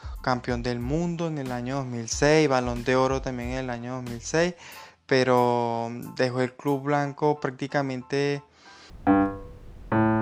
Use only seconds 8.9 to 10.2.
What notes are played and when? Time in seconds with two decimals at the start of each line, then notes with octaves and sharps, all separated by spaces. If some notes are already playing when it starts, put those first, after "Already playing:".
9.07 G2
9.92 A2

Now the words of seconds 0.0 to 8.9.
campeón del mundo en el año 2006, balón de oro también en el año 2006, pero dejó el club blanco prácticamente